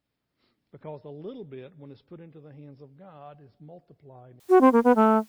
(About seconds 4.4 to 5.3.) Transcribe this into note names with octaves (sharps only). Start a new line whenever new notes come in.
F#4
C4
A#3
B3
A3